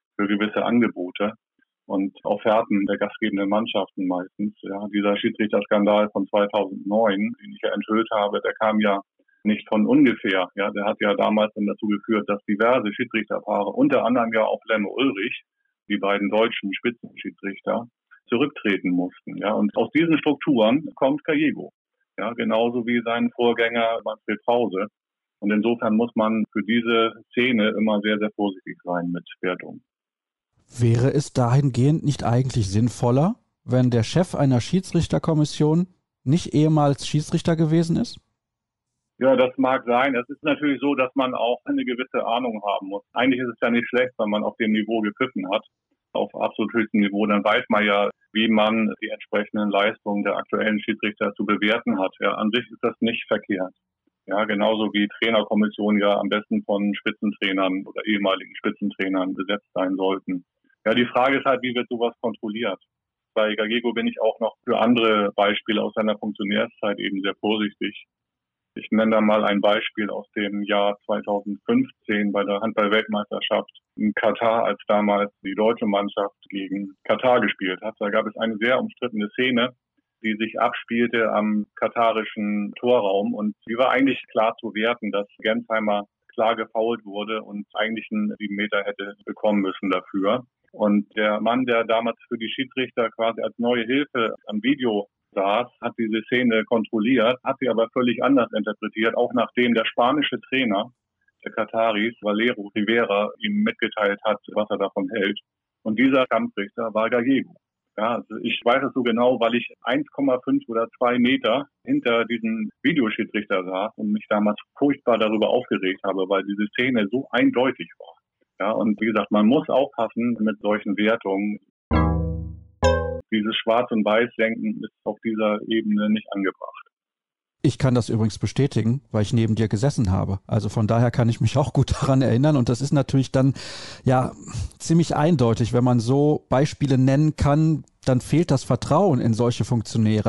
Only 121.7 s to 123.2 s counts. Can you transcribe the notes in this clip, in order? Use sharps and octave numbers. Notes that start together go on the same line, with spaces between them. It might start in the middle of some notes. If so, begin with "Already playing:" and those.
D#2 G#2 E3
E2 C5